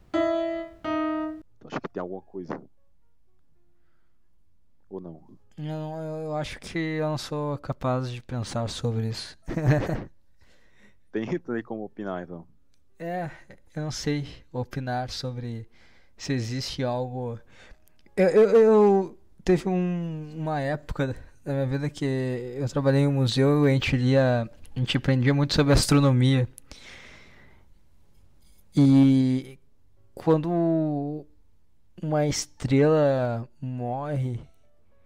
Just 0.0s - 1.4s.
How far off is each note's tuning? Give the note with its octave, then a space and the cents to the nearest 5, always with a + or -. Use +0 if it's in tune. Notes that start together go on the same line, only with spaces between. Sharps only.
E4 +10 D#5 +0
D#4 +0 E5 +0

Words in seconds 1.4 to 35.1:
Tu acha que tem alguma coisa? Ou não? Eu, eu, eu acho que eu não sou capaz de pensar sobre isso. Tem, tem como opinar, então. É, eu não sei opinar sobre se existe algo. Eu, eu, eu- teve um- uma época da minha vida que eu trabalhei em um museu e a gente lia, a gente aprendia muito sobre astronomia. E quando uma estrela morre,